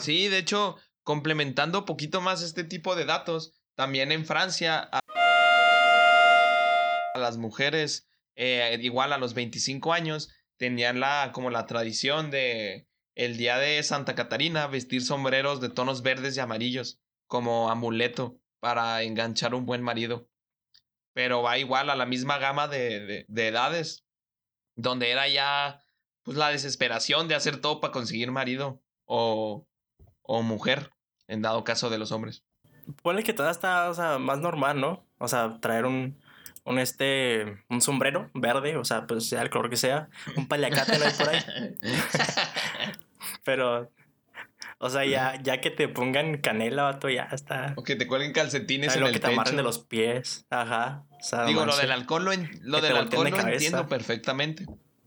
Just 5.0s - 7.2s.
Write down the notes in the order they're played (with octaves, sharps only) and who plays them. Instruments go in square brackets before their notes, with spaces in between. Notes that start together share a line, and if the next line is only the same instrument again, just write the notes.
[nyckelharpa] D#5 F5